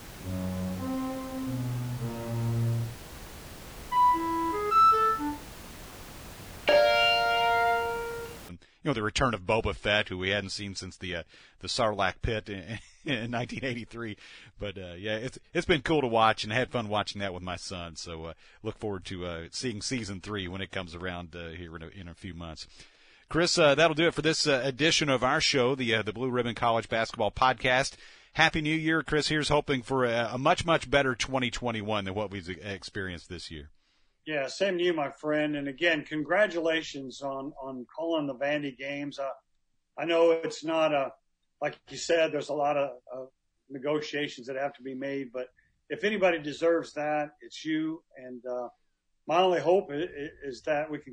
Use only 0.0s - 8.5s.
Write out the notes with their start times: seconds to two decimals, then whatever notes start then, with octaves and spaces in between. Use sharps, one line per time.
0.20 F#2
0.79 C4
1.45 B2
2.00 A#2
3.92 B5
4.13 E4
4.53 G#4
4.71 E6
4.93 A4
5.19 D4
6.69 A#4 D5 F5